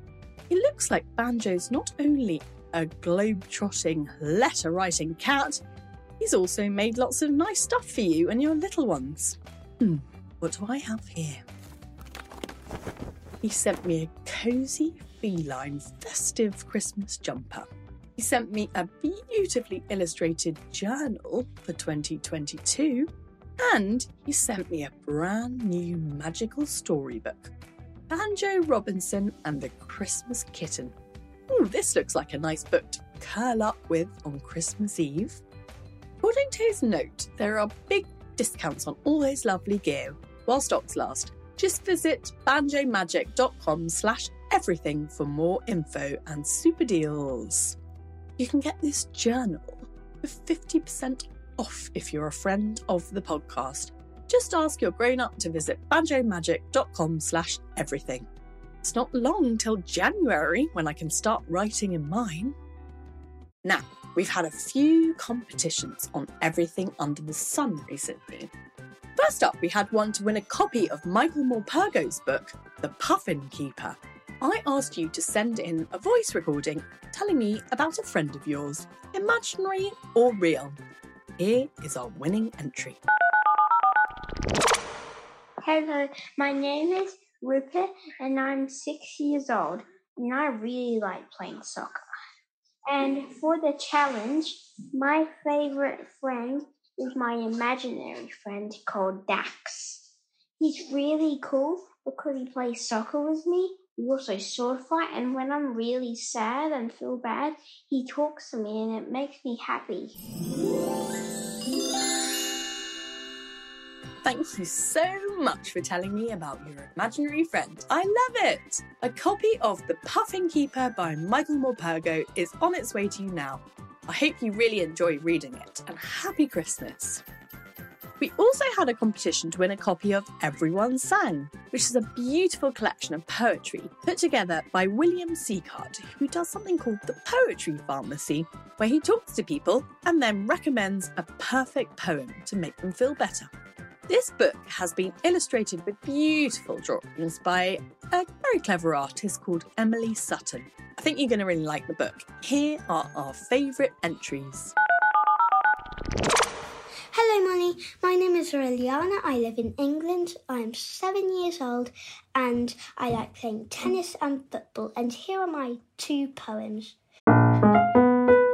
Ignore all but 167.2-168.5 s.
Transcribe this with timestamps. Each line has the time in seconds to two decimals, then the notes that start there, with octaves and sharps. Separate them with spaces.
167.27 A#1
167.63 G#3
167.74 F5
167.95 B3
168.28 B4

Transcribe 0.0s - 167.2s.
It looks like Banjo's not only a globe-trotting, letter-writing cat, he's also made lots of nice stuff for you and your little ones. Hmm, what do I have here? He sent me a cosy feline festive Christmas jumper. He sent me a beautifully illustrated journal for 2022. And he sent me a brand new magical storybook Banjo Robinson and the Christmas Kitten. Ooh, this looks like a nice book to curl up with on Christmas Eve. According to his note, there are big discounts on all his lovely gear while stocks last. Just visit banjomagic.com slash everything for more info and super deals. You can get this journal for 50% off if you're a friend of the podcast. Just ask your grown up to visit banjomagic.com slash everything. It's not long till January when I can start writing in mine. Now, we've had a few competitions on everything under the sun recently. First up, we had one to win a copy of Michael Morpurgo's book, The Puffin Keeper. I asked you to send in a voice recording telling me about a friend of yours, imaginary or real. Here is our winning entry. Hello, my name is Rupert and I'm six years old and I really like playing soccer. And for the challenge, my favorite friend is my imaginary friend called Dax. He's really cool because he plays soccer with me. Also sword fight, and when I'm really sad and feel bad, he talks to me and it makes me happy. Thank you so much for telling me about your imaginary friend. I love it! A copy of The Puffin Keeper by Michael Morpurgo is on its way to you now. I hope you really enjoy reading it, and happy Christmas! We also had a competition to win a copy of Everyone Sang, which is a beautiful collection of poetry put together by William Sieghart, who does something called the Poetry Pharmacy, where he talks to people and then recommends a perfect poem to make them feel better. This book has been illustrated with beautiful drawings by a very clever artist called Emily Sutton. I think you're going to really like the book. Here are our favourite entries. Hello, Molly. My name is Aureliana. I live in England. I'm seven years old and I like playing tennis and football. And here are my two poems.